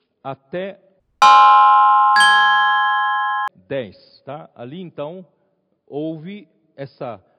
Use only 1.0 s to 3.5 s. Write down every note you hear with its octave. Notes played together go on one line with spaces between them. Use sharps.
G#5 C6 E6 F6
G#6 G7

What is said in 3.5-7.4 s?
10. Tá? Ali então houve essa